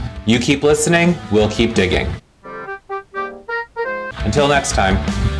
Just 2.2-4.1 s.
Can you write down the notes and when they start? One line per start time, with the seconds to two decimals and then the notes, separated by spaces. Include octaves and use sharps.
2.43 F2 D3 G3
2.66 G4
2.90 G4
3.14 G#2 G3 A#3 G4
3.49 A#4
3.77 A#4
3.84 G#2 F3 G#3 C5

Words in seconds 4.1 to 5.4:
Until next time.